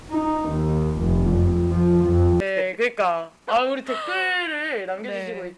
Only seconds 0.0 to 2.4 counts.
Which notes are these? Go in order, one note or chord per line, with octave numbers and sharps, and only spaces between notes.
D#4
D#2
F1
F2
F3
F2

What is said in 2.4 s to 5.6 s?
네, 그러니까 아 우리 댓글을 남겨주시고 네.